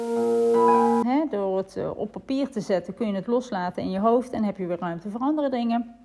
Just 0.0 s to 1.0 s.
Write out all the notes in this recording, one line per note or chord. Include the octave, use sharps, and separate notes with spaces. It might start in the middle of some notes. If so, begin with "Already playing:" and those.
Already playing: A#3
A#2
A#2 B5
G#5
G5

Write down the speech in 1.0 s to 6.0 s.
Hè? Door het uh, op papier te zetten kun je het loslaten in je hoofd en heb je weer ruimte voor andere dingen.